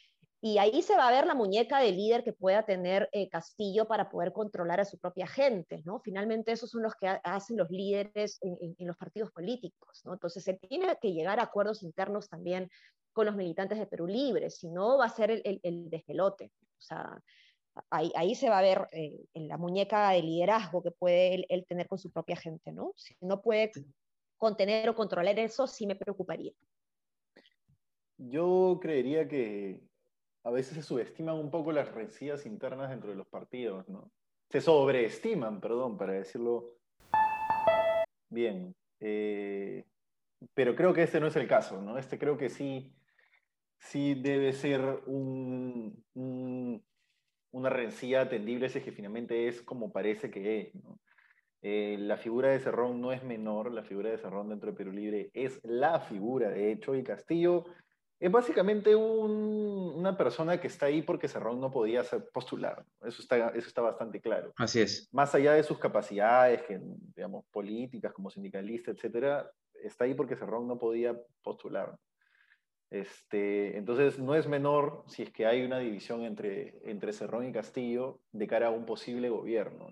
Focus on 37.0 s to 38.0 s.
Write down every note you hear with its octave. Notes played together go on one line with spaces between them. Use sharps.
A5
A5
E5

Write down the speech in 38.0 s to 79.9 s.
bien. Eh, pero creo que este no es el caso, ¿no? Este creo que sí, sí debe ser un, una rencilla atendible, ese que finalmente es como parece que es, ¿no? Eh, la figura de Cerrón no es menor, la figura de Cerrón dentro de Perú Libre es la figura, de hecho, y Castillo es básicamente una persona que está ahí porque Cerrón no podía ser postular. Eso está, eso está bastante claro. Así es. Más allá de sus capacidades, que, digamos, políticas, como sindicalista, etcétera, está ahí porque Cerrón no podía postular. Este, entonces, no es menor si es que hay una división entre, entre Cerrón y Castillo de cara a un posible gobierno.